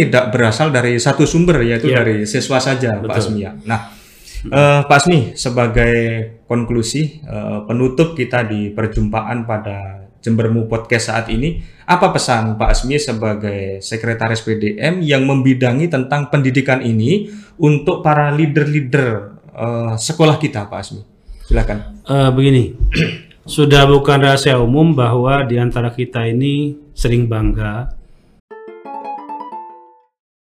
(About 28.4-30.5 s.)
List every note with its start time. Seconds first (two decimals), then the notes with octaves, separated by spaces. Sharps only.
28.51 A4
28.68 F4
28.85 C#4 G#5
28.94 A5
29.01 B4 G#5
29.17 D4 B5
29.29 A5
29.35 B4
29.40 B5
29.52 F4 A5
29.69 B4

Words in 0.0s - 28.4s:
tidak berasal dari satu sumber yaitu Iya. dari siswa saja Pak Betul. Asmi ya. Nah, eh, Pak Asmi sebagai konklusi eh, penutup kita di perjumpaan pada Jembermu Podcast saat ini, apa pesan Pak Asmi sebagai sekretaris PDM yang membidangi tentang pendidikan ini untuk para leader-leader eh, sekolah kita, Pak Asmi? Silakan. Eh, begini, sudah bukan rahasia umum bahwa di antara kita ini sering bangga